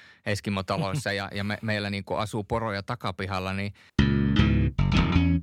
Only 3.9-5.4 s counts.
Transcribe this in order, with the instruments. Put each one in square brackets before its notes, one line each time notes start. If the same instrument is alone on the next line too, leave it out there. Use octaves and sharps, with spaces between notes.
[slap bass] C#2 A#2
C#2 G#2 B2 E3
F#1
D1 C2 F2 D#3
E2 C#4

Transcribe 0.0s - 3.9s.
Eskimo-taloissa ja, ja me, meillä niin kuin asuu poroja takapihalla, niin,